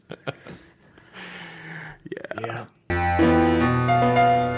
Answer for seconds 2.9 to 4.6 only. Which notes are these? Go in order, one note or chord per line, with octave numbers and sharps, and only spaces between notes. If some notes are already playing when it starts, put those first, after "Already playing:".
Already playing: F2
E3 B3
B2
F5
B3
F5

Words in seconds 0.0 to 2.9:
yeah. Yeah.